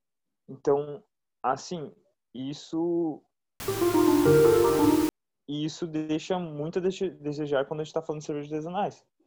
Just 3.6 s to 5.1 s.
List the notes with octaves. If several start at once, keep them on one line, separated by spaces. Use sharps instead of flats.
A2 G4
F4
D#4
D4 F4
G2 D3 G4 A#4
G4
F4 A4
D#4 G4
D4
A2 D#4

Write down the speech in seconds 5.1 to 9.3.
isso deixa muito a desejar quando a gente está falando de cervejas artesanais.